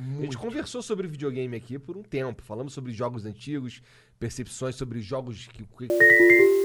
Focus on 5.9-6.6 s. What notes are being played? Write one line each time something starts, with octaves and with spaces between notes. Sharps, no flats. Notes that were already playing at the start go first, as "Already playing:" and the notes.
Already playing: F4 D5
A4 A#6
B6
F4
C7
G4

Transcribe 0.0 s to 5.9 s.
A gente Muito. conversou sobre videogame aqui por um tempo. Falamos sobre jogos antigos, percepções sobre jogos, que, o que,